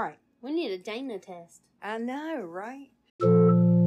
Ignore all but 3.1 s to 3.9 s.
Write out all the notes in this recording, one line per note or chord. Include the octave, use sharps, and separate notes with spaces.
A#2 F3 A4